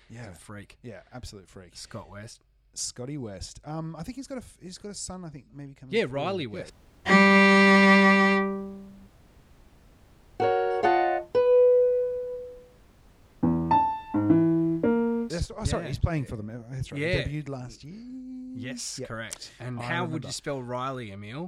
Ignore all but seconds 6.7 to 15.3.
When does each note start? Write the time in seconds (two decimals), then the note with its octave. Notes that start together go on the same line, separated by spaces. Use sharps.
7.07 G3 G4
10.40 F#4 A#4 C#5
10.83 F4 C#5 D#5 F#5 A5
11.35 B4
13.43 E2
13.71 A5
14.14 G#2
14.30 E3
14.83 A#3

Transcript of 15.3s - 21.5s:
that's- oh, sorry, Yeah. he's playing for them. That's right. He Yeah. debuted last year. Yes, Yeah. correct. And I how would you spell Riley, Emil?